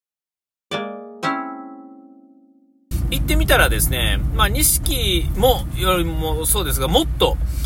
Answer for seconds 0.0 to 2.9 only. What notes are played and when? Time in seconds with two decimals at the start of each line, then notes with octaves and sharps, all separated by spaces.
0.71 G#3 A#3 D5
1.23 C4 C#4 E4 C#5